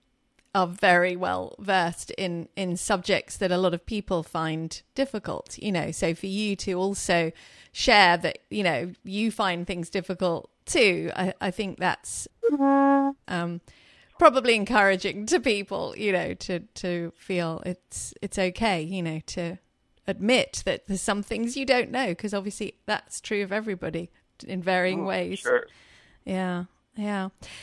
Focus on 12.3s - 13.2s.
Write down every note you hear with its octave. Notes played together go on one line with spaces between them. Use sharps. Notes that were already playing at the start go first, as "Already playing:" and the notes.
A#4
D4
C#4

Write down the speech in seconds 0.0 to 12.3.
are very well versed in in subjects that a lot of people find difficult. You know, so for you to also share that, you know, you find things difficult too, I, I think that's.